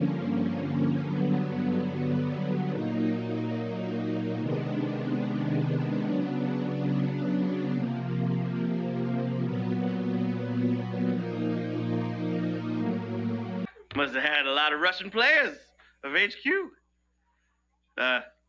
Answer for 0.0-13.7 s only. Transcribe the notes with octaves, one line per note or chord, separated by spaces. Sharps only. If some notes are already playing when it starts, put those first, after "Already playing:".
Already playing: G2 D3 F3 A#3 C#4
G2 D3 F#3 B3
A#2 F#3 A#3 D#4
C3 D#3 G#3 B3 D4
C#3 F#3 B3 D4
C3 F3 A#3
A#2 F#3 B3
A#2 F3 A#3 D#4
A2 F#3 A#3